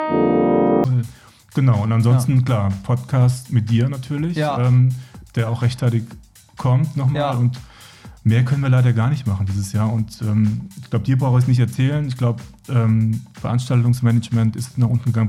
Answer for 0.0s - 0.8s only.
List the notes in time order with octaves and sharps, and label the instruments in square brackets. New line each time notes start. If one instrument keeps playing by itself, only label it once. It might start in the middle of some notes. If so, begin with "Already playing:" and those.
Already playing: [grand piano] D#4
[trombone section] F2 D3 G3 A#3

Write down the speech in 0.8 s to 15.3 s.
cool. Genau, und ansonsten, ja. klar, Podcast mit dir natürlich, ja. ähm, der auch rechtzeitig kommt nochmal ja. und Mehr können wir leider gar nicht machen dieses Jahr. Und ähm, ich glaube, dir brauche ich es nicht erzählen. Ich glaube, ähm, Veranstaltungsmanagement ist nach unten gegangen.